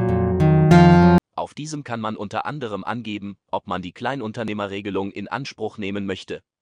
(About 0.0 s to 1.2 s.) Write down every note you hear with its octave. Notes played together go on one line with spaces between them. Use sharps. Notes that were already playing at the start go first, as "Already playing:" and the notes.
Already playing: A#2 F#3
F2
D#3
F2 F3 F4
F#3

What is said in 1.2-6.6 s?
Auf diesem kann man unter anderem angeben, ob man die Kleinunternehmerregelung in Anspruch nehmen möchte.